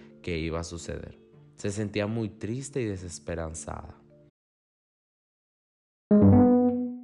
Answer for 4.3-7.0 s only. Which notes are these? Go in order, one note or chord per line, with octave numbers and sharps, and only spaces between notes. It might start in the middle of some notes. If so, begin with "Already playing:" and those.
G#3
G2
B3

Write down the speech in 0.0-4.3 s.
que iba a suceder. Se sentía muy triste y desesperanzada.